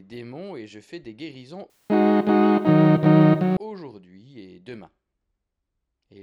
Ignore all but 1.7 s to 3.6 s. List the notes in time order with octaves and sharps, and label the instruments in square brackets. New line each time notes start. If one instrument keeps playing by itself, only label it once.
[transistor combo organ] G#3 D#4 F#4
G#3 D#4 F#4
D#3 F#3 D#4
D#3 F#3 D#4
F#3